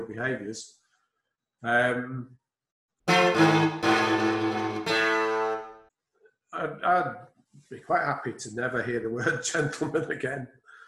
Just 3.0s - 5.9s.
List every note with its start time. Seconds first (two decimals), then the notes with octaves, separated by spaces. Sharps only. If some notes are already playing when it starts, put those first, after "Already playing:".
3.08 F3 A3 F4
3.35 G#2 D#3
3.83 G#2 B2
4.86 A2 A3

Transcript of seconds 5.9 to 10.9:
I'd, I'd, be quite happy to never hear the word gentleman again,